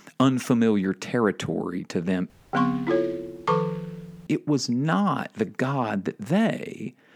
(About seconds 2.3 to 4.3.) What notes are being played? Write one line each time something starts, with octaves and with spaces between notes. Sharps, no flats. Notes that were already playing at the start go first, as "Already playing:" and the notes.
D3 F#3 B3 C4 C6 C#6
E4 F4 A4 C#5
D#3 F3 A4 B4 C#6 D6